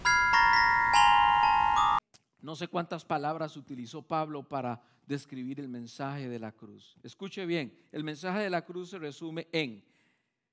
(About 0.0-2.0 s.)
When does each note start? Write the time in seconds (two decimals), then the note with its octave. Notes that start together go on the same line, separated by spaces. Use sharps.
0.05 B5 F6 G#6 C7
0.33 A#5 B5 C#6 A6 A#6
0.53 A#6 B6
0.94 G#5 A#5 C6 F7 G7
1.43 A5
1.76 D6 D#6